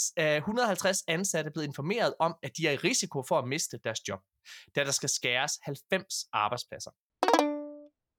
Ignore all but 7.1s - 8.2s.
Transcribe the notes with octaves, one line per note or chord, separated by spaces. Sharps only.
F#4
A#4
E4
D4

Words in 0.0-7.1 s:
øh, 150 ansatte blevet informeret om, at de er i risiko for at miste deres job, da der skal skæres 90 arbejdspladser.